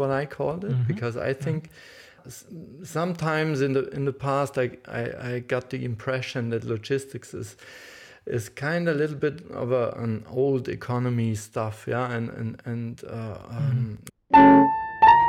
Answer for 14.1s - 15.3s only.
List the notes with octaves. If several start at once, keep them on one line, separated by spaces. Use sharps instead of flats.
C#3 F#3 A3 C#4 A5
A5
A#5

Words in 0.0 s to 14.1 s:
what I called it mm -hmm. because I think. Sometimes in the in the past, I, I, I got the impression that logistics is is kind of a little bit of a, an old economy stuff, yeah, and and and uh, um, mm.